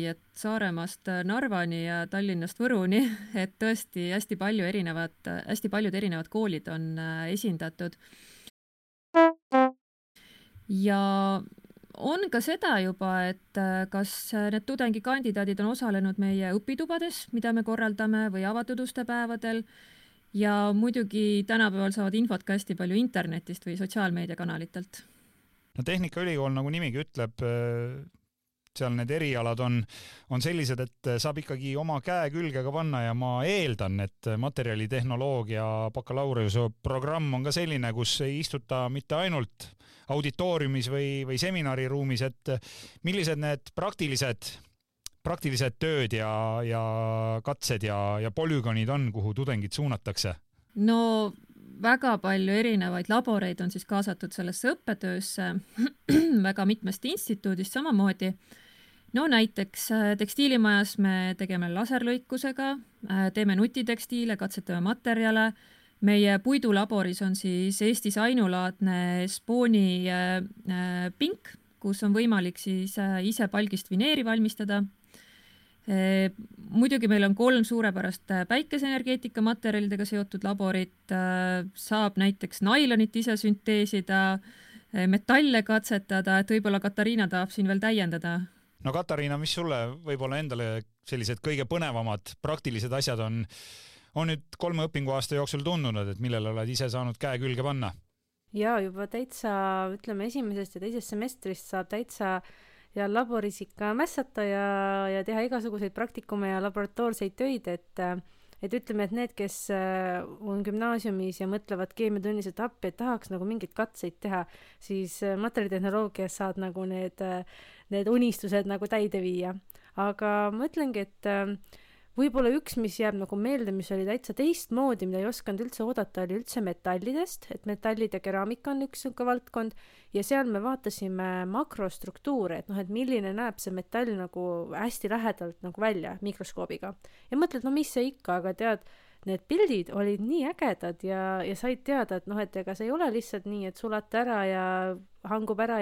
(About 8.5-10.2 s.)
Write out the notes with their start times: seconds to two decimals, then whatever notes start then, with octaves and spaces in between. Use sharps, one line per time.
9.15 E4
9.53 C4